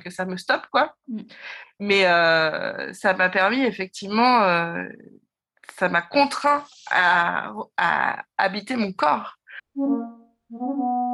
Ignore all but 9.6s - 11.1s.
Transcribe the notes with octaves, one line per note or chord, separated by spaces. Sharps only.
C#4
A#3
A#3
B3
C#4
B3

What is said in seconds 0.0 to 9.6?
que ça me stoppe quoi mm. mais euh, ça m'a permis effectivement euh, ça m'a contraint à, à habiter mon corps